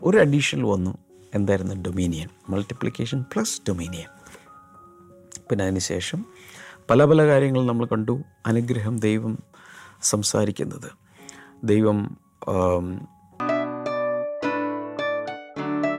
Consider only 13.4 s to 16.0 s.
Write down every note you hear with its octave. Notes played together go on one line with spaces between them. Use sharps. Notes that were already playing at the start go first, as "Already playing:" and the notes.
Already playing: B2 B3 D4
E5
D5
A2 A3 D4 B4
D5
F#5
D3 F#3 A3 D4
E5